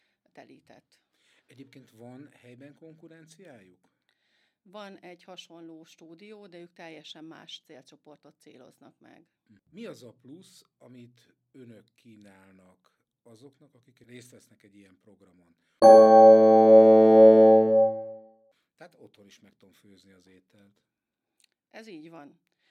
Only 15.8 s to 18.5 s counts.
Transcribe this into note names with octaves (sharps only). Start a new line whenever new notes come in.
A2 C#5 G5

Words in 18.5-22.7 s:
Tehát otthon is meg tudom főzni az ételt. Ez így van.